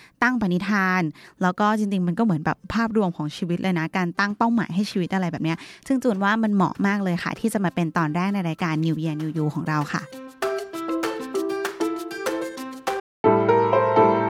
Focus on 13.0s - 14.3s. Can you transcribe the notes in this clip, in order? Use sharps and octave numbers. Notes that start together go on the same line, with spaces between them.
A2 G3 A4
A#4
C5
A2 G3 A4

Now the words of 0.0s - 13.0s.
ตั้งปณิธาน แล้วก็จริงๆ มันก็เหมือนแบบภาพรวมของชีวิตเลยนะ การตั้งเป้าหมายให้ชีวิตอะไรแบบเนี้ยซึ่งจูนว่ามันเหมาะมากเลยค่ะ ที่จะมาเป็นตอนแรกในรายการ New Year New You ของเราค่ะ